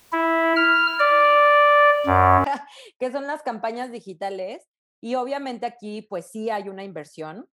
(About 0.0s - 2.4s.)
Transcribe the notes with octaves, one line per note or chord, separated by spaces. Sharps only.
E4
F6
D5
F#2